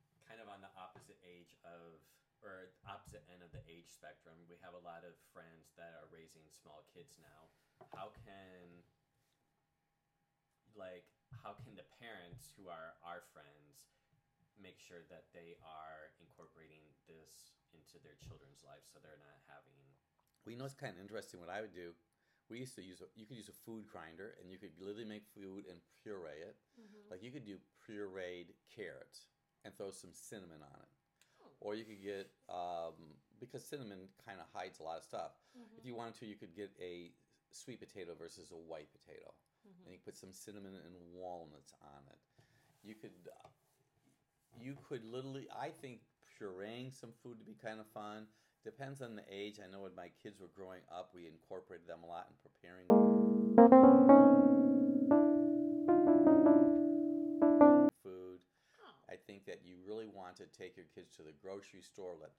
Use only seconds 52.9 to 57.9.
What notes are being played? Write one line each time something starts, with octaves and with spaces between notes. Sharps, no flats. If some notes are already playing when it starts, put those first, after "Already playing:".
Already playing: G#3 A#3 E4
A#3 C4
C4
B3 C#4
C#4 D#4
D4 E4
D#4 F4
D4 E4
C#4 D#4
D4 E4
D4 E4
C4 D4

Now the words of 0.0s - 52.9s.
kind of on the opposite age of, or opposite end of the age spectrum, we have a lot of friends that are raising small kids now. How can, like, how can the parents who are our friends make sure that they are incorporating this into their children's lives so they're not having Well, you know, it's kind of interesting. What I would do, we used to use a, you could use a food grinder, and you could literally make food and puree it. Like you could do pureed carrots and throw some cinnamon on it, Oh. or you could get um, because cinnamon kind of hides a lot of stuff. If you wanted to, you could get a sweet potato versus a white potato, and you put some cinnamon and walnuts on it. You could uh, you could literally i think pureeing some food to be kind of fun depends on the age. I know when my kids were growing up we incorporated them a lot in preparing